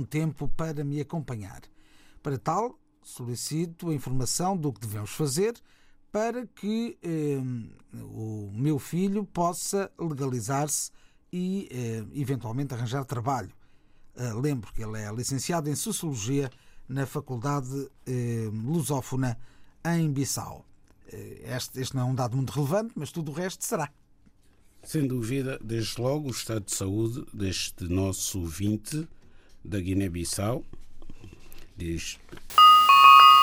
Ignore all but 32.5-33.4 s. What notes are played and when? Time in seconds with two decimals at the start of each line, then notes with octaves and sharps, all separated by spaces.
32.58 D#6
32.89 C#6
33.04 C#6
33.20 D#6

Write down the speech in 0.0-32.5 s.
tempo para me acompanhar. Para tal, solicito a informação do que devemos fazer para que eh, o meu filho possa legalizar-se e, eh, eventualmente, arranjar trabalho. Eh, lembro que ele é licenciado em Sociologia na Faculdade eh, Lusófona em Bissau. Eh, Este, este não é um dado muito relevante, mas tudo o resto será. Sem dúvida, desde logo, o estado de saúde deste nosso ouvinte da Guiné-Bissau diz